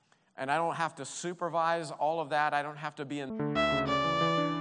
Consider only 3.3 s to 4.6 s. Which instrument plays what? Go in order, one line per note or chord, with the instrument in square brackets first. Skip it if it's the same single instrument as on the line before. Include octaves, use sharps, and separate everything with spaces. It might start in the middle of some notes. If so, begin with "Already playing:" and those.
Already playing: [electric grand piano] A3
D3
[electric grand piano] D2 [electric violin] E5
[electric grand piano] C#3
[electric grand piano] C#4 [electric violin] D5
[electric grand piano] E3
E3
D4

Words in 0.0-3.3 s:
And I don't have to supervise all of that, I don't have to be in